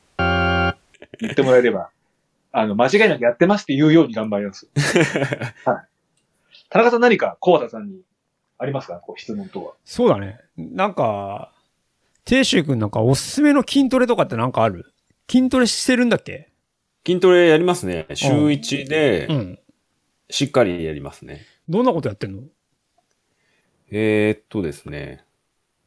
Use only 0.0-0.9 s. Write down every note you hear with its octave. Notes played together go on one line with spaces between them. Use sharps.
F2 G4 C#5 F5 G5 F6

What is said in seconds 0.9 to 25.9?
言ってもらえれば、あの、間違いなくやってますって言うように頑張ります。田中さん何か小畑さんにありますか？こう質問とは。そうだね。なんか、ていしゅうくんなんかおすすめの筋トレとかってなんかある？筋トレしてるんだっけ？筋トレやりますね。週1うで、ん。しっかりやりますね。どんなことやってんの？えー、っとですね。